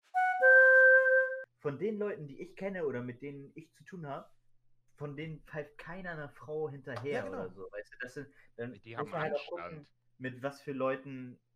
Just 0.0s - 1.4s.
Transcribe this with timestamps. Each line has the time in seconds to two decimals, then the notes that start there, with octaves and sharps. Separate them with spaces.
0.15 F#5
0.41 C5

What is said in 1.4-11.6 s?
von den Leuten, die ich kenne oder mit denen ich zu tun habe, von denen pfeift keiner einer Frau hinterher Ja, genau. oder so. Weißt du, das sind, dann Die haben man halt gucken, Anstand. Mit was für Leuten